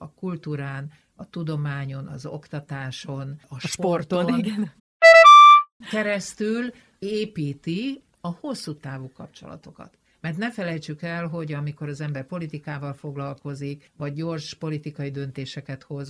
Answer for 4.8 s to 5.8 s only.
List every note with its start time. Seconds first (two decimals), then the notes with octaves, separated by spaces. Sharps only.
5.03 E5
5.14 E5
5.24 D6